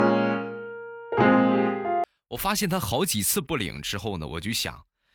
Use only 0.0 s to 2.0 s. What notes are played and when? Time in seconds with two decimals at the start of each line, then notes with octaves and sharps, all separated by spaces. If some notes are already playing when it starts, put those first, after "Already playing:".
Already playing: A#2 G#3 C#4 A#4
1.12 A#4
1.17 A#2 F3 G#3 C4 G#4
1.51 G4
1.85 F4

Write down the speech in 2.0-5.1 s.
我发现他好几次不领之后呢，我就想，